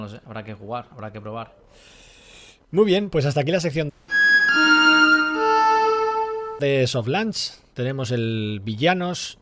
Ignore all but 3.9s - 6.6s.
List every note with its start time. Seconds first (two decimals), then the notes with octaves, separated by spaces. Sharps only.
4.11 G#6
4.51 D#4 F6
5.36 A4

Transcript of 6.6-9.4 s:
de Soft Launch. Tenemos el Villanos,